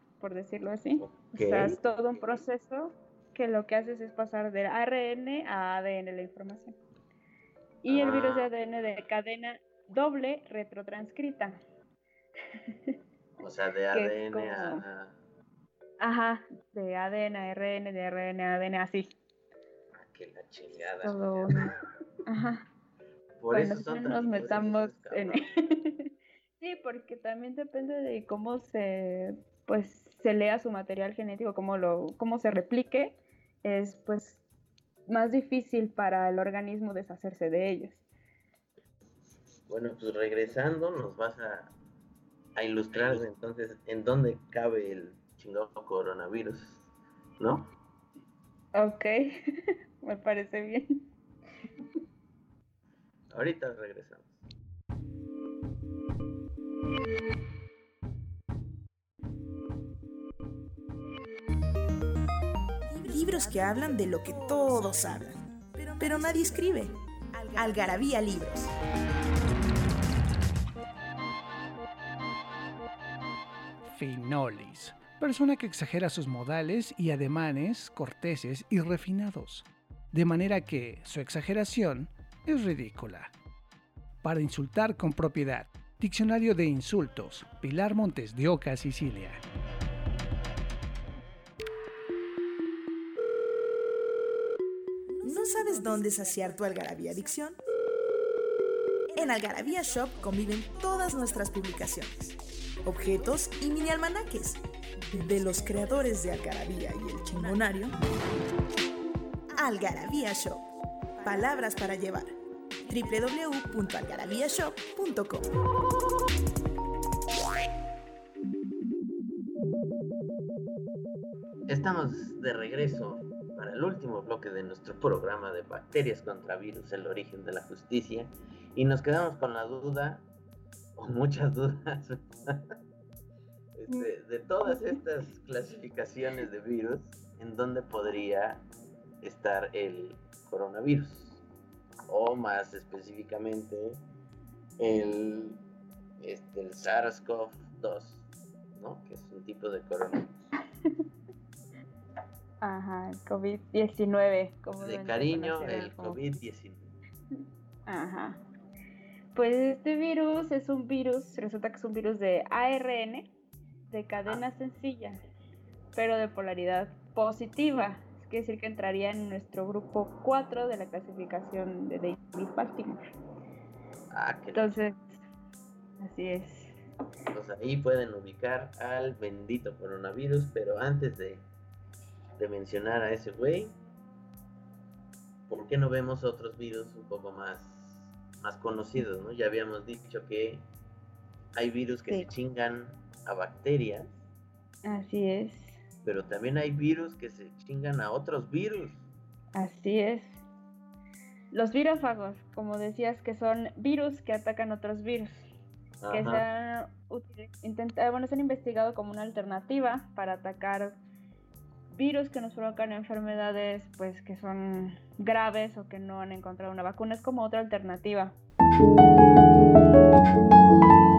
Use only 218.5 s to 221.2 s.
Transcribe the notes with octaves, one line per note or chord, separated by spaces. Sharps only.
E2 A5
D3 G#3
E2 F#5
D3 G#3 G#5
E2 F#5
D3 G#3
E2 E5
D3 G#3 C#5
F#2 G#5
E3 A3
F#2 G#5
E3 A3
B5
F#2 A5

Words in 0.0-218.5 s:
por decirlo así. O sea, es todo un proceso que lo que haces es pasar de ARN a ADN la información. Y el virus de ah. ADN de cadena doble retrotranscrita. O sea, de ADN a... Ajá, de ADN a RN, de RN a ADN, así. Ah, que la chingada. Todo... Ajá. Por eso son nos metamos en... sí, porque también depende de cómo se, pues, se lea su material genético, cómo, lo, cómo se replique, es pues más difícil para el organismo deshacerse de ellos. Bueno, pues regresando, nos vas a a ilustrar entonces en dónde cabe el chingado coronavirus, ¿no? Ok, me parece bien. Ahorita regresamos. Libros que hablan de lo que todos hablan, pero nadie escribe. Algarabía Libros. Finolis, persona que exagera sus modales y ademanes corteses y refinados, de manera que su exageración es ridícula. Para insultar con propiedad, Diccionario de Insultos, Pilar Montes de Oca, Sicilia. ¿No sabes dónde saciar tu algarabía adicción? En Algarabía Shop conviven todas nuestras publicaciones objetos y mini almanaques de los creadores de Algarabía y el Chingonario. Algarabía Shop. palabras para llevar. www.algarabíashop.com Estamos de regreso para el último bloque de nuestro programa de bacterias contra virus, el origen de la justicia, y nos quedamos con la duda, muchas dudas, este, de todas estas clasificaciones de virus, en dónde podría estar el coronavirus, o más específicamente el, este, el SARS-CoV-2, ¿no? que es un tipo de coronavirus. Ajá, el COVID-19. De cariño, el COVID-19. Ajá. Pues este virus es un virus, resulta que es un virus de ARN, de cadena ah. sencilla, pero de polaridad positiva. Es decir que entraría en nuestro grupo 4 de la clasificación de David Baltimore. Ah, qué Entonces, así es. Pues ahí pueden ubicar al bendito coronavirus, pero antes de de mencionar a ese güey, ¿por qué no vemos otros virus un poco más, más conocidos? ¿no? Ya habíamos dicho que hay virus que se chingan a bacterias. Así es. Pero también hay virus que se chingan a otros virus. Así es. Los virófagos, como decías, que son virus que atacan otros virus. Que se han, bueno, se han investigado como una alternativa para atacar virus que nos provocan enfermedades pues que son graves o que no han encontrado una vacuna es como otra alternativa